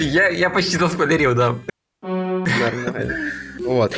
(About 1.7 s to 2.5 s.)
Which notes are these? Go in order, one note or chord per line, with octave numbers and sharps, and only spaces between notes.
F#3